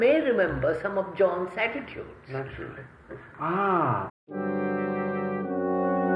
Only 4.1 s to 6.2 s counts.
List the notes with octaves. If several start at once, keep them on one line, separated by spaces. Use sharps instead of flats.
G2 D3 F#3 C4 G4
F#2 F#3 C4 F#4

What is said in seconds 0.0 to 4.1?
may remember some of John's attitudes. Naturally. Ah,